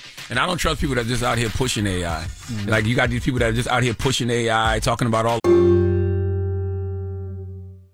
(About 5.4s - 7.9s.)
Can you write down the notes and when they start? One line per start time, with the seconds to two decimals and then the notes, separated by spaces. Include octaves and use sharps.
5.44 F#2 G3 F4